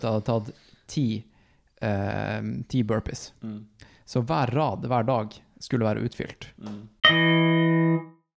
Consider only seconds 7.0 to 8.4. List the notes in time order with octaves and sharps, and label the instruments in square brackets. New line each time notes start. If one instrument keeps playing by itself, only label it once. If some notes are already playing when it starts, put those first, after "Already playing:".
[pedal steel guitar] E3 D#5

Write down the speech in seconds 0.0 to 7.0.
jeg hadde tatt ti, eh, ti burpees. Mm. Så hver rad hver dag skulle være utfylt. Mm.